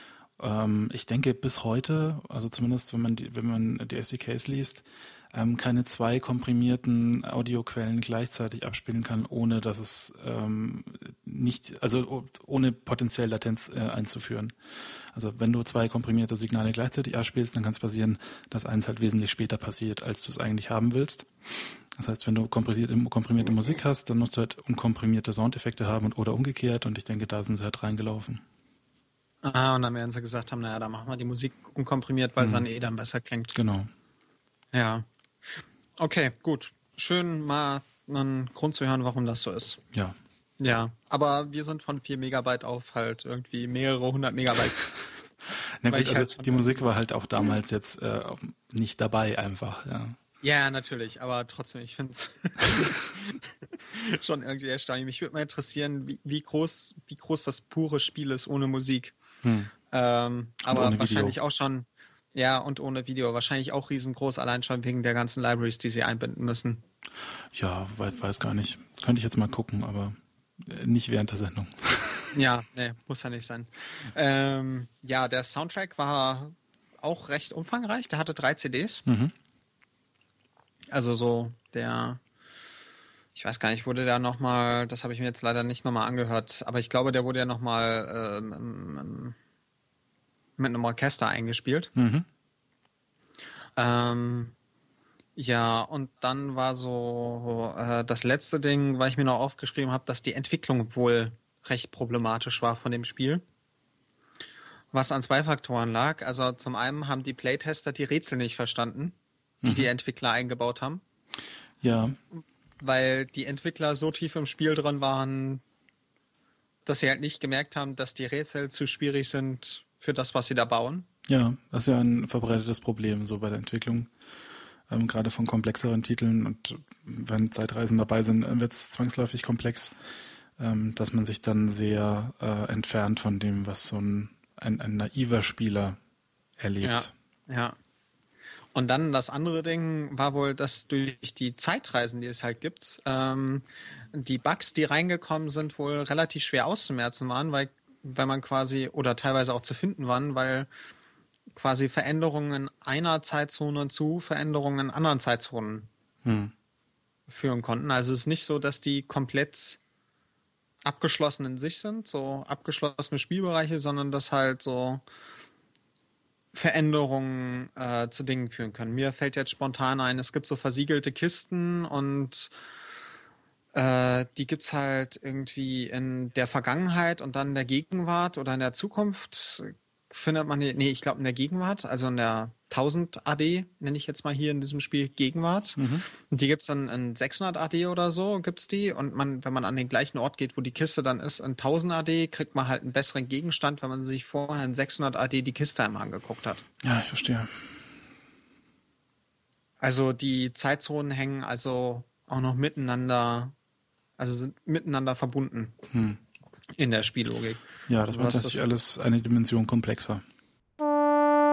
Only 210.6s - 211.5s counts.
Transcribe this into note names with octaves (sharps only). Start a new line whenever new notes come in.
D4